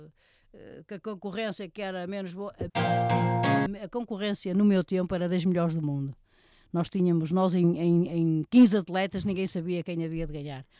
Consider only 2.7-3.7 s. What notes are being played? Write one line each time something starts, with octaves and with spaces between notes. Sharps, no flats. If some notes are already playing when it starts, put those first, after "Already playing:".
A#2 F3 A#3 G4
A#2 F3 A#3
C#3 G#3 C#4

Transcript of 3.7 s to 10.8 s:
a concorrência no meu tempo era das melhores do mundo. Nós tínhamos, nós em, em, em 15 atletas, ninguém sabia quem havia de ganhar.